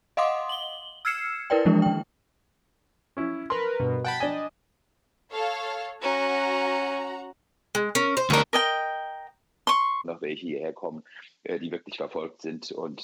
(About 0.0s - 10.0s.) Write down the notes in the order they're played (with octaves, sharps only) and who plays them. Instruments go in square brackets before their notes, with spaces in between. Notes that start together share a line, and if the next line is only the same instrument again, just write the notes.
[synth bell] D#5 F5 F#5 C6 D6 D#6
F#7 G7
E6 F6 G#6 C7 C#7 E7
E4 A#4 B4 D5 G5
E3 F3 G#3 A#3 D4 E4
D#3 G5
[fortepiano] C#4 E4
[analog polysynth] A#4 B4 [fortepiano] C6
[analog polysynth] G2 B2
[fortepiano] F#5 [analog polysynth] G5 A5 B5
[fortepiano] D4 G#5 [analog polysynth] D#5
[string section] A4 C#5 F5
[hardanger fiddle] C#4 [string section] F#4 F#5 A#5
[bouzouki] G#3
C#4 A#4
C5
[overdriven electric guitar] D2 A#4 [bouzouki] C#4 D4
[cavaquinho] A#4 D#5 G5
C6 C#6